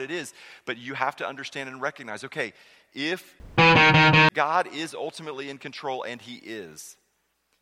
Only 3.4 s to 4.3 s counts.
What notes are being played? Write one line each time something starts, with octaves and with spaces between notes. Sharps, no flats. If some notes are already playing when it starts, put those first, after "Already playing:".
E3
D#3
D#3
D#3